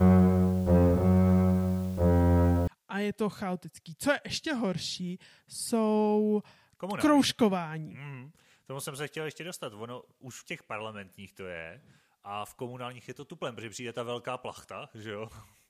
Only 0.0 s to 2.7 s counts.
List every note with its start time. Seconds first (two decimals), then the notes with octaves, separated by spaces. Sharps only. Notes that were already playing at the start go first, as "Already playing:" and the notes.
Already playing: F#2
0.66 F2
0.98 F#2
1.98 F2